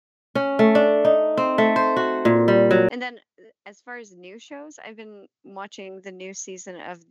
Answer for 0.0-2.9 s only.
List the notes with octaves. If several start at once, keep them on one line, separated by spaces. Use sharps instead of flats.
C#4
A3
D4
D#4
C4
A3
C5
F#4
A#2
G3
F#3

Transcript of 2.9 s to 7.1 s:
And then, uh, as far as new shows, I've been watching the new season of